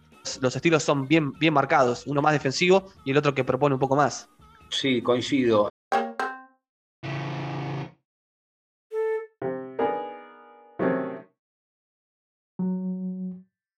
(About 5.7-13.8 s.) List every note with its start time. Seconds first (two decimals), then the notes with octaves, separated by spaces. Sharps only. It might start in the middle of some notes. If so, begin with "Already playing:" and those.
5.92 A#3 C#5 G5
6.19 C4
7.04 C#3 E3
8.92 A4
9.42 C3
9.79 B3 D4 D#4 G#4 A#4
10.79 C3 D#3 F#3 A3 C4 C#4
12.59 F#3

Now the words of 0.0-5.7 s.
los estilos son bien, bien marcados. Uno más defensivo y el otro que propone un poco más. Sí, coincido.